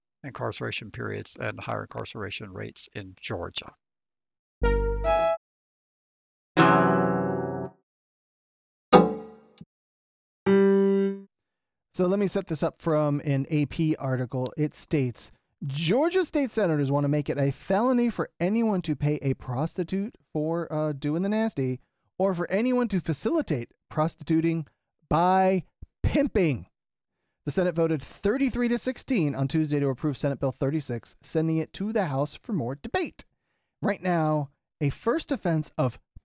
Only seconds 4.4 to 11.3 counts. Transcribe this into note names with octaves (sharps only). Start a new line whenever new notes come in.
G1 A#4
E5 G#5
F#2 C3 E3 F#3
D2 D3 F3 G3 B3 C#4
G3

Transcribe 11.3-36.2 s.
So let me set this up from an AP article. It states Georgia state senators want to make it a felony for anyone to pay a prostitute for uh, doing the nasty or for anyone to facilitate prostituting by pimping. The Senate voted 33 to 16 on Tuesday to approve Senate Bill 36, sending it to the House for more debate. Right now, a first offense of